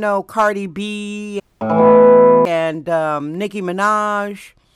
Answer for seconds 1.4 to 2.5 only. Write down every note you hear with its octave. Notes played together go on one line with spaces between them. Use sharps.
A2
E3
B2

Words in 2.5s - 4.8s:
and um, Nicki Minaj.